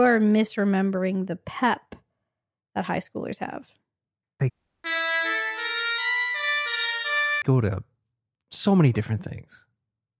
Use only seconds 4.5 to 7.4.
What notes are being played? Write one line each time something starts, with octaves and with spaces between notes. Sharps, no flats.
E4
A4
A#4
B5
D5
A#4
D5